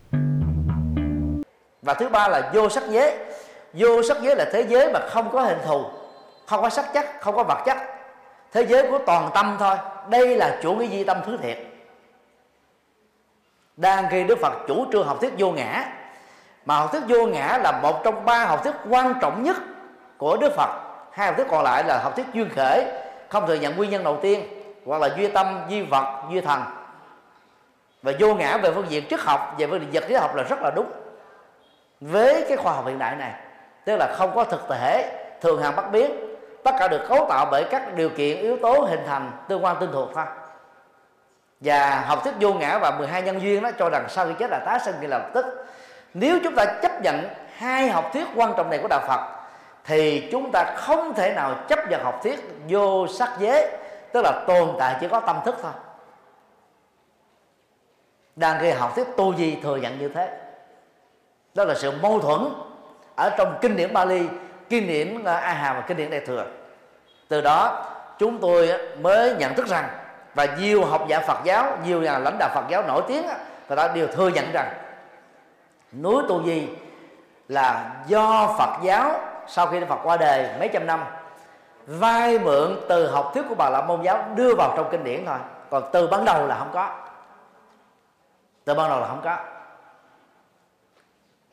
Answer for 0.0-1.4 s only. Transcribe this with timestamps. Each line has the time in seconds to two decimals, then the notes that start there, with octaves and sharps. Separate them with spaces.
0.13 D3 B3
0.41 D#2
0.69 D#2
0.96 D2 D4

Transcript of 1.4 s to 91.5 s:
Và thứ ba là vô sắc giới. Vô sắc giới là thế giới mà không có hình thù, không có sắc chất, không có vật chất thế giới của toàn tâm thôi. Đây là chủ nghĩa di tâm thứ thiệt. Đang khi đức phật chủ trương học thuyết vô ngã, mà học thuyết vô ngã là một trong ba học thuyết quan trọng nhất của đức phật. Hai học thuyết còn lại là học thuyết duyên khởi, không thừa nhận nguyên nhân đầu tiên, hoặc là duy tâm, duy vật, duy thần. Và vô ngã về phương diện triết học, về phương diện vật lý học là rất là đúng. Với cái khoa học hiện đại này, tức là không có thực thể, thường hàng bất biến tất cả được cấu tạo bởi các điều kiện, yếu tố hình thành tương quan tinh thuộc thôi. Và học thuyết vô ngã và 12 nhân duyên đó cho rằng sau khi chết là tái sinh ngay lập tức. Nếu chúng ta chấp nhận hai học thuyết quan trọng này của đạo Phật, thì chúng ta không thể nào chấp nhận học thuyết vô sắc giới, tức là tồn tại chỉ có tâm thức thôi. Đang khi học thuyết tu di thừa nhận như thế, đó là sự mâu thuẫn ở trong kinh điển Bali kinh điển A Hà và kinh điển Đại thừa. Từ đó, chúng tôi mới nhận thức rằng và nhiều học giả Phật giáo, nhiều nhà lãnh đạo Phật giáo nổi tiếng người ta đều thừa nhận rằng núi tu di là do Phật giáo sau khi Phật qua đời mấy trăm năm, vay mượn từ học thuyết của bà la môn giáo đưa vào trong kinh điển thôi. Còn từ ban đầu là không có. Từ ban đầu là không có.